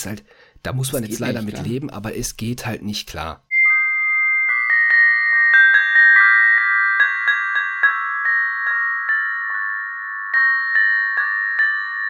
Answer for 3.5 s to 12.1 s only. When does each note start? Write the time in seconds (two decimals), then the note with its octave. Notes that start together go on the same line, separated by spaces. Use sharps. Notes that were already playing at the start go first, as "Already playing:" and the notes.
Already playing: C7
3.65 D#6 G6
4.49 D6 F#6 B6
4.70 A#6
4.90 A#6
5.33 D6 G6
5.54 G6
5.74 G#6
5.95 A#6
6.16 D6 F6 B6
6.58 A#6
7.00 C#6 F#6 G#6
7.28 G#6
7.55 G#6
7.83 C#6 E6 G6 G#6
8.25 A#6
8.67 C#6 F6 G#6
9.09 A6
9.50 C#6 F#6
10.34 C#6 E6 G6 A#6
10.75 A6
11.17 D6 F#6 G#6
11.59 A6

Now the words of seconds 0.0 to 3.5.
halt, da muss das man jetzt leider mit leben, aber es geht halt nicht klar.